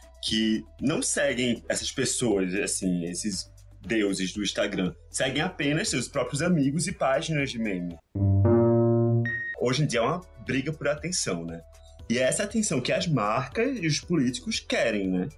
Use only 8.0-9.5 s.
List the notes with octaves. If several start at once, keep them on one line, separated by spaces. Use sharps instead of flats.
G2
A#2
A#6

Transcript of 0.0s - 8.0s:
que não seguem essas pessoas, assim, esses deuses do Instagram. Seguem apenas seus próprios amigos e páginas de meme.